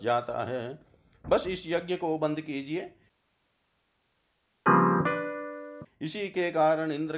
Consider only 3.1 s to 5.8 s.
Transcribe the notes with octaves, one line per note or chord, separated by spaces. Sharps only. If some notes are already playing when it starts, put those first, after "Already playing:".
C#3 F3 G3 A#3 C4 B4
D4 B4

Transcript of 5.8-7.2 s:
इसी के कारण इंद्र